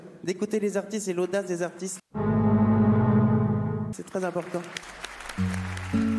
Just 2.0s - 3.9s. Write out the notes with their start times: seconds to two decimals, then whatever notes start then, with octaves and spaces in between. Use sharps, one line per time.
2.15 G#1 B2 D#3 G#3 A3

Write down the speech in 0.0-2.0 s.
d'écouter les artistes et l'audace des artistes.